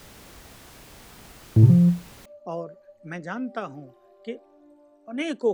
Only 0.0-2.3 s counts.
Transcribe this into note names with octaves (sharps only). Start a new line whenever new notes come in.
A2
C3
F3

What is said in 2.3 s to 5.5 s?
और मैं जानता हूँ कि अनेकों